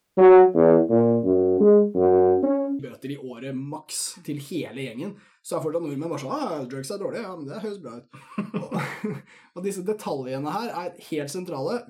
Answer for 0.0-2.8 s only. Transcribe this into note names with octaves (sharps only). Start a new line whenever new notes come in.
F#3
E2
A#2
F#2
G#3
F#2
C#4